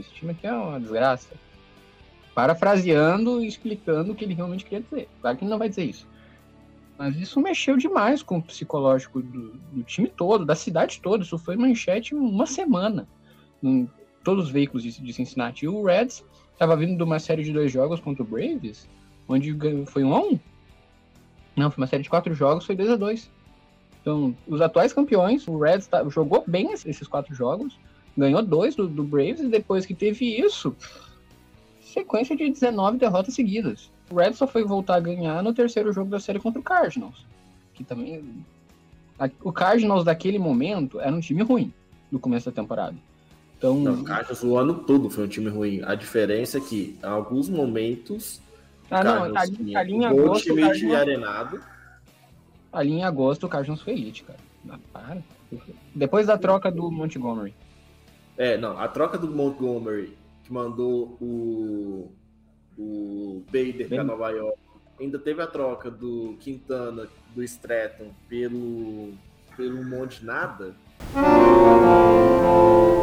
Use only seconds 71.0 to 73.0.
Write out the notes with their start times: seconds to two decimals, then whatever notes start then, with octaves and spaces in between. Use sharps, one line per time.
71.15 C#4
71.21 A#2 F#3 D4
71.36 C4
71.64 A#3
71.79 A2 F3 A#3
72.08 C4
72.36 A2 F3